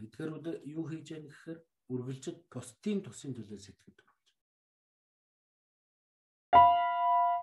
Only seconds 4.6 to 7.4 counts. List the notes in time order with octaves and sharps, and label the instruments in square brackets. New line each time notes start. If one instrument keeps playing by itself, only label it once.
[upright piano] F5 B5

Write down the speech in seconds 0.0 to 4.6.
Эдгээр юу хийж яах гэхээр үргэлжид бусдын тусын төлөө төрүүлж.